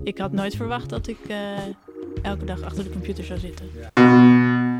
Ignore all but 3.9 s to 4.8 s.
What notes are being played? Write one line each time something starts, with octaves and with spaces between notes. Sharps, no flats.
B2